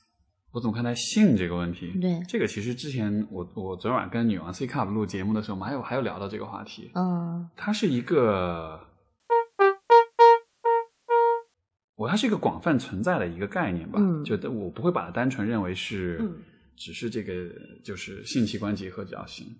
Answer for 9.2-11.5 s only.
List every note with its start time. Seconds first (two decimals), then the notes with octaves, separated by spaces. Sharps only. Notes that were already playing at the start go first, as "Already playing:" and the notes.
9.30 A#4
9.60 G4
9.90 A#4
10.19 A#4
10.65 A#4
11.10 A#4